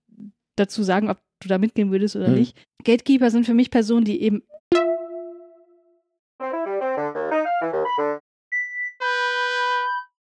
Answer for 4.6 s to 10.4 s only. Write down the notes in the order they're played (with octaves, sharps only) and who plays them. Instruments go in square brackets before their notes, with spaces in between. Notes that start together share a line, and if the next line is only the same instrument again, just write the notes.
[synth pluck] F4 E5
[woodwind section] C4
E4
G3
C4
D3
D#2
D#4
F5
E3
D#2
B5
D3
[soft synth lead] B6
[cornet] B4 [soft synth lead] B5 [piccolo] G6